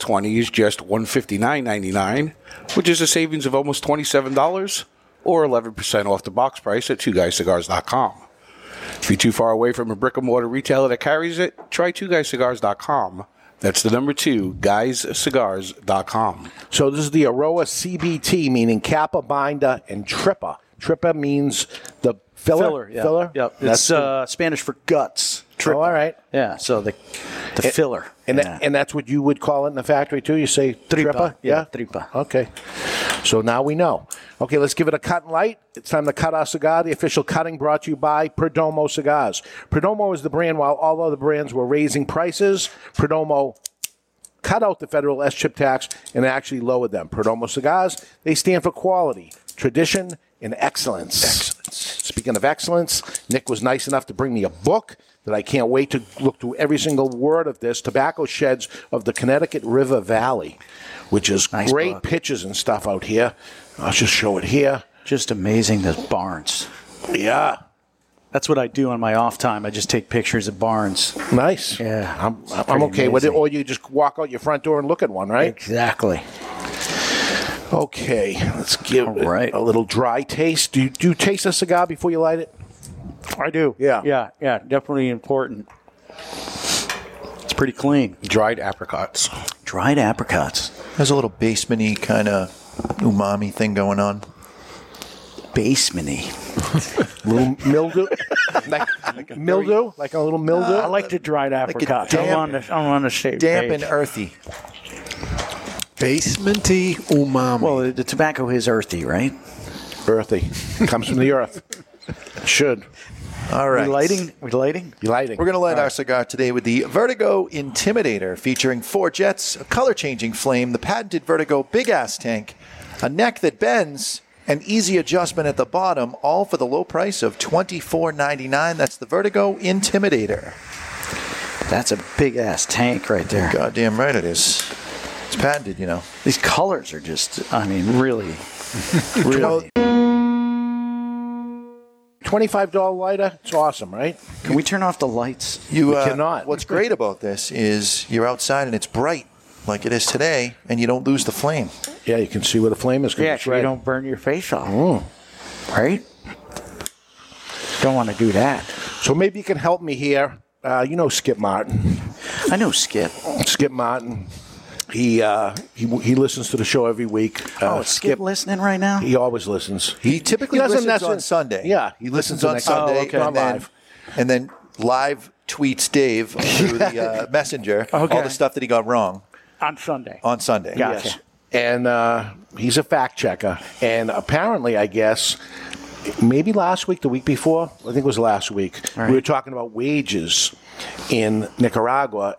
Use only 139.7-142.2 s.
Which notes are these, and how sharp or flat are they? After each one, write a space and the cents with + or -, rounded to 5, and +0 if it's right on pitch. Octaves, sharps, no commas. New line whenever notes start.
A#3 +45